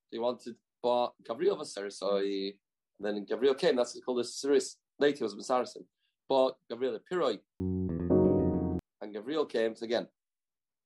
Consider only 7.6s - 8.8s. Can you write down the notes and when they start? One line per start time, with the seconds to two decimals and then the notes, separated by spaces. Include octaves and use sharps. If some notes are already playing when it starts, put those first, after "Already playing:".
Already playing: F#2
7.89 E2
8.00 F2
8.10 F#2 C#3 F#3 A#3 D#4 F#4
8.25 G2
8.39 F2
8.54 F2